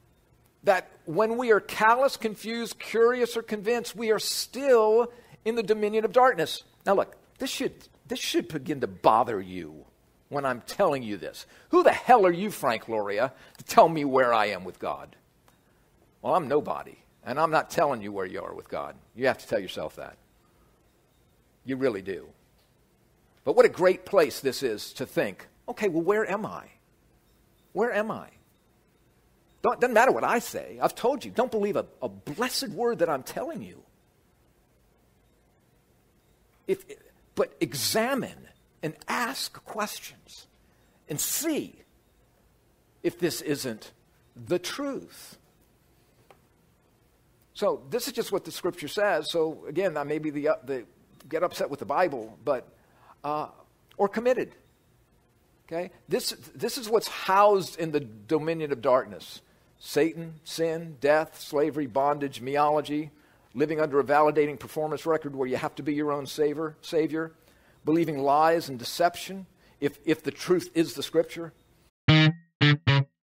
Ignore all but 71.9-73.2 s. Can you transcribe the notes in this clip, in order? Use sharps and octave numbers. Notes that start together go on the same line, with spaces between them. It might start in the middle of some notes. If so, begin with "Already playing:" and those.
D#3
D3
C#3